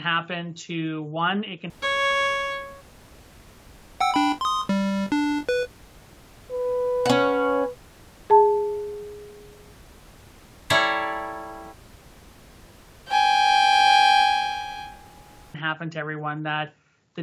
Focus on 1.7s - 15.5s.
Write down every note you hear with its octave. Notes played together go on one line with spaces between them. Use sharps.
C#5
F#5 G5 E6
D4 G5 B5
C6 D#6
G3
D4
B4
B4
C#4 F#5
G#4 A5
G3 E4 A4 C#5 D5 A#5
G5 G#5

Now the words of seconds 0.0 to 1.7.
happen to one, it can